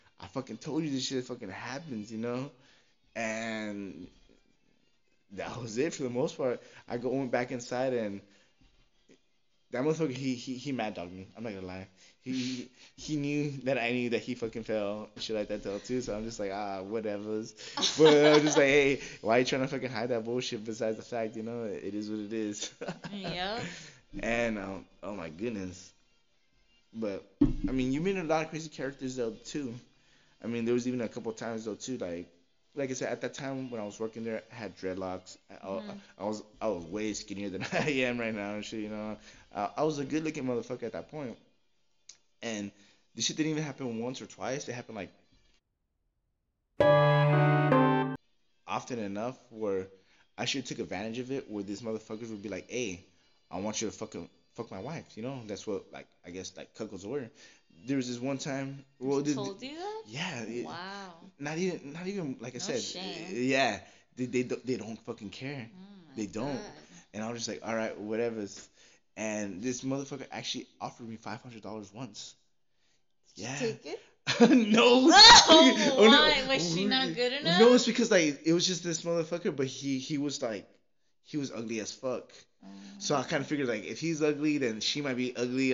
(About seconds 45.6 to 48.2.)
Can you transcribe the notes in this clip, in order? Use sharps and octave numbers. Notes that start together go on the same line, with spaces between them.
D3 D5 G#5 B5
D#4 F#4
C4 G4 A4 C5